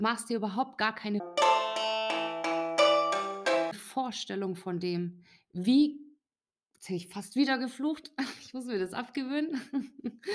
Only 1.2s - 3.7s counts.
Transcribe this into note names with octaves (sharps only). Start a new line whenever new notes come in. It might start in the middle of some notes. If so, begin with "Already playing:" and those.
Already playing: F3
D5
A3 A4 C5
A3
E3
E3
E3 B4 D5
G3
E3 C5 E5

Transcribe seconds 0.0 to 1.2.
machst dir überhaupt gar keine